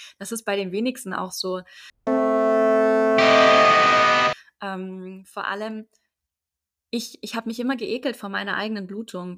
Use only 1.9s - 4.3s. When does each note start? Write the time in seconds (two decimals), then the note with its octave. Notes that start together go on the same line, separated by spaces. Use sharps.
2.07 A3 C4
3.19 B3 G4 D#5